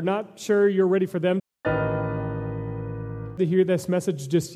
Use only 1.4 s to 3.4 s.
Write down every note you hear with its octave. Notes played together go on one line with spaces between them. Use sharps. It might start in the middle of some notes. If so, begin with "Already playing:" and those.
A1 D#3 B4 D#5 F6 A6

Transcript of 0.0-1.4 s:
not sure you're ready for them